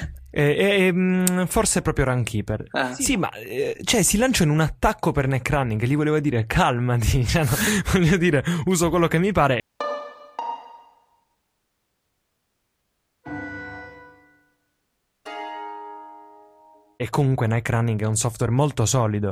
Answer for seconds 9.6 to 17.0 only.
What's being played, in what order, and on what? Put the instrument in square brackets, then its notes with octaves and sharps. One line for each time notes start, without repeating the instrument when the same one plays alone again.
[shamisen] D5
A#5
[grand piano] G#1 D2 G2 [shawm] B4
[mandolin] D#4 G#4 F5